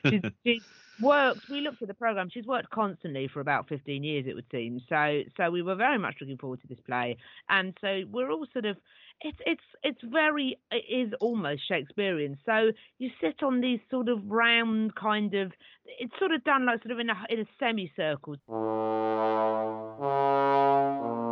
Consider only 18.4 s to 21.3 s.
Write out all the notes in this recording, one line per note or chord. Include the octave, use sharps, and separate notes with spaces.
A2
C#3
A#2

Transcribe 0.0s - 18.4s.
She's, she's worked. We looked at the program. She's worked constantly for about 15 years, it would seem. So, so we were very much looking forward to this play, and so we're all sort of. It's it's it's very it is almost Shakespearean. So you sit on these sort of round kind of. It's sort of done like sort of in a in a semicircle.